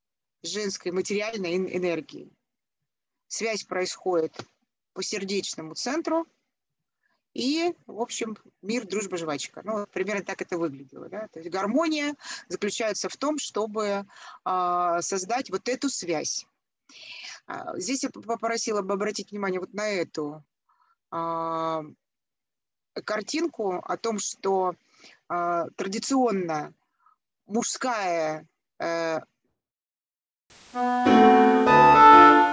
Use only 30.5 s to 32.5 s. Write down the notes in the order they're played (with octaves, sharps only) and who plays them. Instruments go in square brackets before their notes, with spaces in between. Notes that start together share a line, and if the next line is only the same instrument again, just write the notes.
[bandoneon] B3
[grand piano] A3 C4 F#4
[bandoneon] D2 A5 D#6 [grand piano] B4
[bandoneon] D4 A4
[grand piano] F4